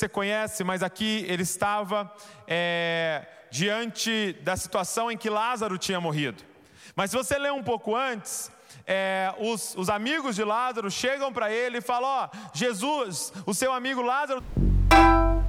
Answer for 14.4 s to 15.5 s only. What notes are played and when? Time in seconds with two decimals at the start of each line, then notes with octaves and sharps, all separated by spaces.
14.57 F#1
14.91 E4 E5 G5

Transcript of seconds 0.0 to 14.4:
você conhece, mas aqui ele estava é, diante da situação em que Lázaro tinha morrido. Mas se você ler um pouco antes, é, os, os, amigos de Lázaro chegam para ele e falam: Ó, oh, Jesus, o seu amigo Lázaro